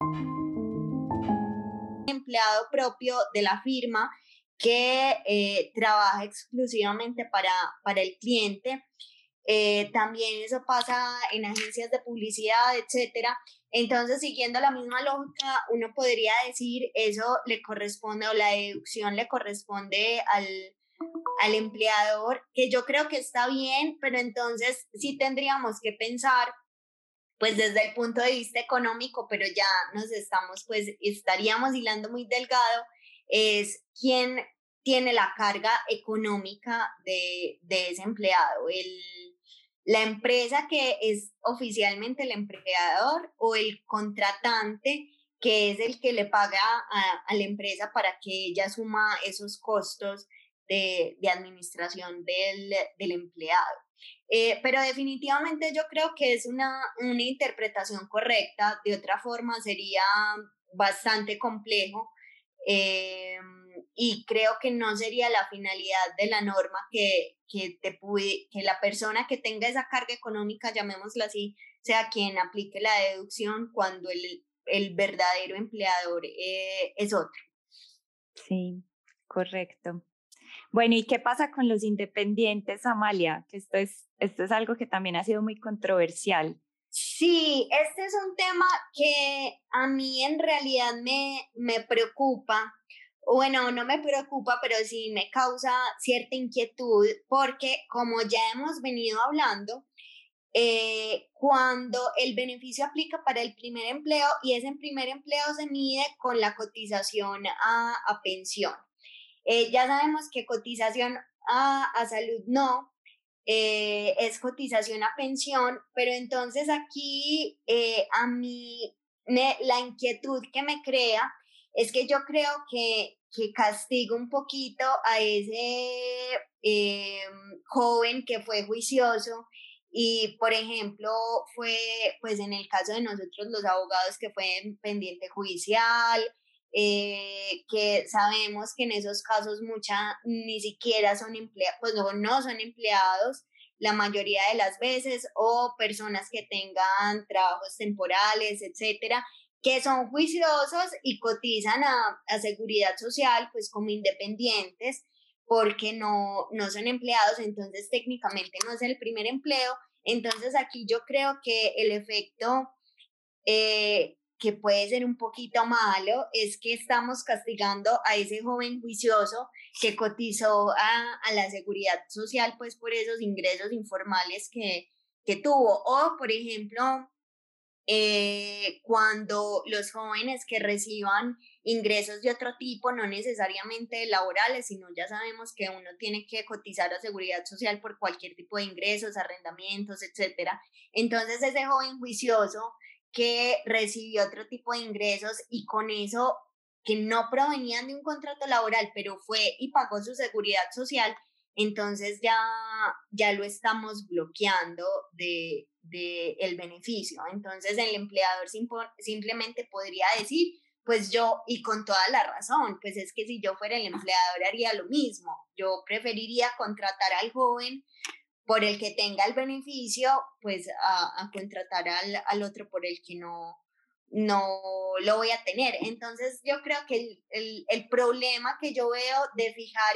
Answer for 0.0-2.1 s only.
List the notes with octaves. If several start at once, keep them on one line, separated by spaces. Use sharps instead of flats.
D#3 C6
C4
D#4
A3
D#3
C4
A2 A5
G#3 G#5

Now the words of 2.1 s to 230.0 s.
empleado propio de la firma que eh, trabaja exclusivamente para, para el cliente. también eso pasa en agencias de publicidad, etcétera. Entonces, siguiendo la misma lógica, uno podría decir eso le corresponde o la deducción le corresponde al, al empleador, que yo creo que está bien, pero entonces sí tendríamos que pensar, pues desde el punto de vista económico, pero ya nos estamos, pues estaríamos hilando muy delgado, es quién tiene la carga económica de, de ese empleado, el la empresa que es oficialmente el empleador o el contratante que es el que le paga a, la empresa para que ella suma esos costos de, administración del, empleado. Eh, pero definitivamente yo creo que es una, una interpretación correcta, de otra forma sería bastante complejo eh, y creo que no sería la finalidad de la norma que, que, te que la persona que tenga esa carga económica, llamémosla así, sea quien aplique la deducción cuando el, el verdadero empleador eh, es otro. Sí, correcto. Bueno, ¿y qué pasa con los independientes, Amalia? Que esto es, esto es algo que también ha sido muy controversial. Sí, este es un tema que a mí en realidad me, me preocupa. Bueno, no me preocupa, pero sí me causa cierta inquietud porque como ya hemos venido hablando, eh, cuando el beneficio aplica para el primer empleo y ese primer empleo se mide con la cotización a, a pensión. Eh, ya sabemos que cotización a, a salud no, eh, es cotización a pensión, pero entonces aquí eh, a mí la inquietud que me crea es que yo creo que, que castigo un poquito a ese joven que fue juicioso y, por ejemplo, fue, pues en el caso de nosotros los abogados que fue en pendiente judicial, eh, que sabemos que en esos casos mucha ni siquiera son empleados, pues no, no son empleados la mayoría de las veces o personas que tengan trabajos temporales, etcétera, que son juiciosos y cotizan a, a seguridad social pues como independientes porque no, no son empleados, entonces técnicamente no es el primer empleo. Entonces aquí yo creo que el efecto eh, que puede ser un poquito malo es que estamos castigando a ese joven juicioso que cotizó a, a la seguridad social pues por esos ingresos informales que, que tuvo. O, por ejemplo, eh, cuando los jóvenes que reciban ingresos de otro tipo, no necesariamente laborales, sino ya sabemos que uno tiene que cotizar a seguridad social por cualquier tipo de ingresos, arrendamientos, etcétera. Entonces ese joven juicioso que recibió otro tipo de ingresos y con eso que no provenían de un contrato laboral, pero fue y pagó su seguridad social, entonces ya, ya lo estamos bloqueando de, de el beneficio. Entonces el empleador simplemente podría decir, pues yo, y con toda la razón, pues es que si yo fuera el empleador haría lo mismo. Yo preferiría contratar al joven por el que tenga el beneficio, pues a, contratar al, al, otro por el que no, no lo voy a tener. Entonces yo creo que el, el, el problema que yo veo de fijar